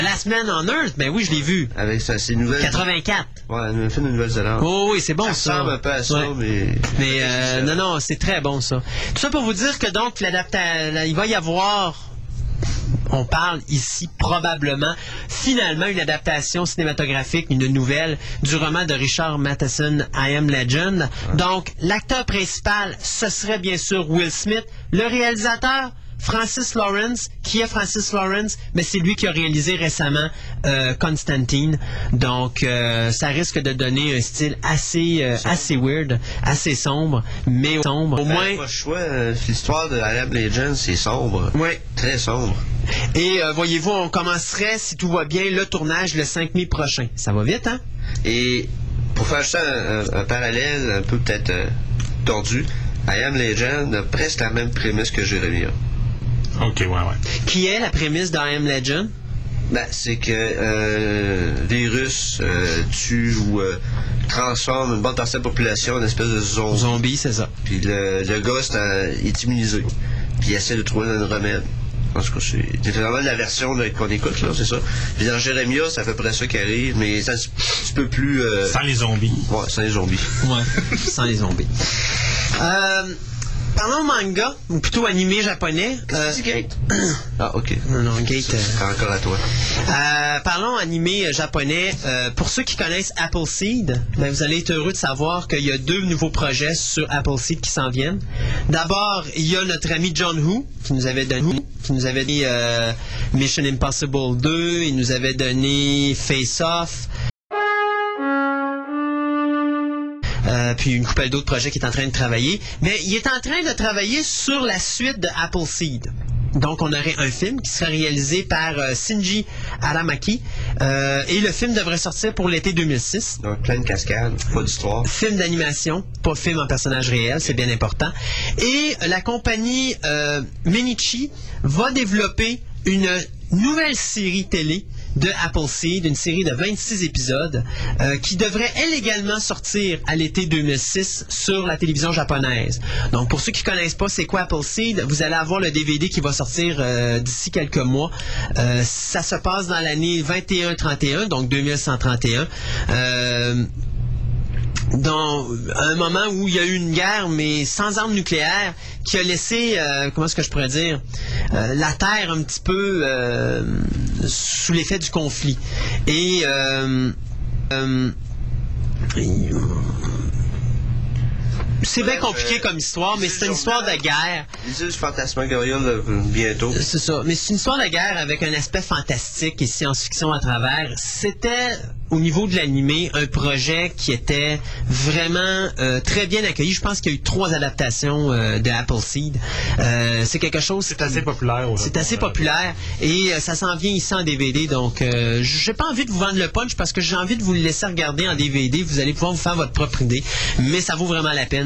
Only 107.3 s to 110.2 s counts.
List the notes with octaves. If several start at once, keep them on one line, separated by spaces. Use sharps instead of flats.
G#4
C#4
D4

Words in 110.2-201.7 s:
euh, puis une couple d'autres projets qu'il est en train de travailler. Mais il est en train de travailler sur la suite de Appleseed. Donc, on aurait un film qui serait réalisé par euh, Shinji Aramaki. Euh, et le film devrait sortir pour l'été 2006. Donc, plein de cascades, pas d'histoire. Film d'animation, pas film en personnage réel, c'est bien important. Et la compagnie euh, Minichi va développer une nouvelle série télé de Appleseed, une série de 26 épisodes euh, qui devrait elle également sortir à l'été 2006 sur la télévision japonaise. Donc pour ceux qui connaissent pas c'est quoi Appleseed, vous allez avoir le DVD qui va sortir euh, d'ici quelques mois. Euh, ça se passe dans l'année 21-31, donc 2131. Dans un moment où il y a eu une guerre, mais sans armes nucléaires, qui a laissé, euh, comment est-ce que je pourrais dire, euh, la Terre un petit peu euh, sous l'effet du conflit. Et euh, euh, c'est bien compliqué euh, comme histoire, mais c'est une histoire de guerre. Les îles Fantasmagoria, là, bientôt. C'est ça. Mais c'est une histoire de guerre avec un aspect fantastique et science-fiction à travers. C'était, au niveau de l'animé, un projet qui était vraiment euh, très bien accueilli. Je pense qu'il y a eu trois adaptations euh, de Appleseed. Euh, c'est quelque chose... C'est assez populaire. C'est assez populaire et euh, ça s'en vient ici en DVD. Donc, euh, j'ai pas envie de vous vendre le punch parce que j'ai envie de vous le laisser regarder en DVD. Vous allez pouvoir vous faire votre propre idée. Mais ça vaut vraiment la peine.